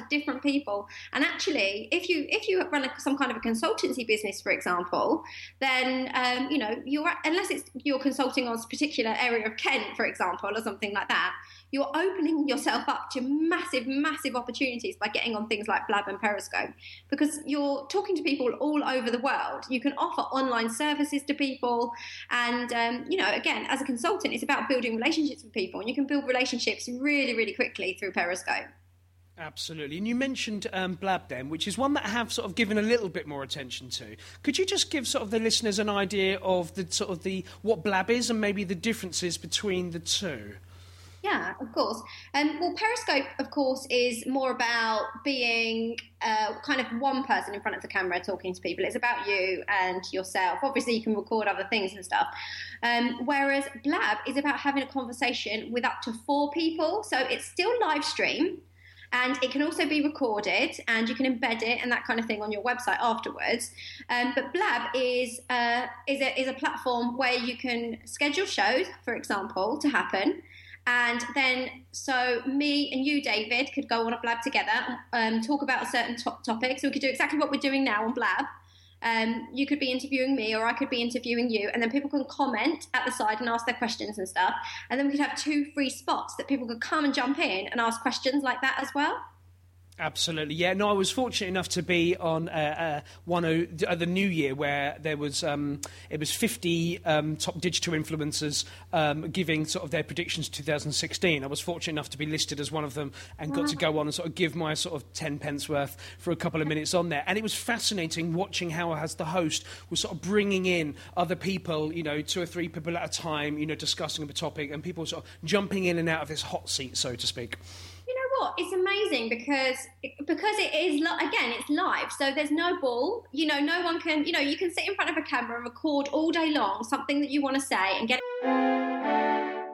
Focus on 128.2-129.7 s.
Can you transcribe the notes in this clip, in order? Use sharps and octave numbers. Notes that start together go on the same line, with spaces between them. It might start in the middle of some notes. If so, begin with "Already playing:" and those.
Already playing: B4
C4 F4 G#4
A3 D4 F#4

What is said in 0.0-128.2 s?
different people and actually if you if you run a, some kind of a consultancy business for example then um, you know you're unless it's you're consulting on a particular area of kent for example or something like that you're opening yourself up to massive, massive opportunities by getting on things like Blab and Periscope because you're talking to people all over the world. You can offer online services to people. And, um, you know, again, as a consultant, it's about building relationships with people. And you can build relationships really, really quickly through Periscope. Absolutely. And you mentioned um, Blab then, which is one that I have sort of given a little bit more attention to. Could you just give sort of the listeners an idea of the sort of the what Blab is and maybe the differences between the two? Yeah, of course. Um, well, Periscope, of course, is more about being uh, kind of one person in front of the camera talking to people. It's about you and yourself. Obviously, you can record other things and stuff. Um, whereas Blab is about having a conversation with up to four people. So it's still live stream. And it can also be recorded, and you can embed it and that kind of thing on your website afterwards. Um, but Blab is uh, is a is a platform where you can schedule shows, for example, to happen, and then, so me and you, David, could go on a Blab together, um, talk about a certain to- topic. So we could do exactly what we're doing now on Blab. Um, you could be interviewing me, or I could be interviewing you, and then people can comment at the side and ask their questions and stuff. And then we could have two free spots that people could come and jump in and ask questions like that as well. Absolutely, yeah. No, I was fortunate enough to be on uh, uh, one of uh, the New Year where there was um, it was fifty um, top digital influencers um, giving sort of their predictions 2016. I was fortunate enough to be listed as one of them and got to go on and sort of give my sort of ten pence worth for a couple of minutes on there. And it was fascinating watching how, as the host, was sort of bringing in other people, you know, two or three people at a time, you know, discussing a topic, and people sort of jumping in and out of this hot seat, so to speak you know what? It's amazing because because it is again, it's live, so there's no ball. You know, no one can. You know, you can sit in front of a camera and record all day long something that you want to say and get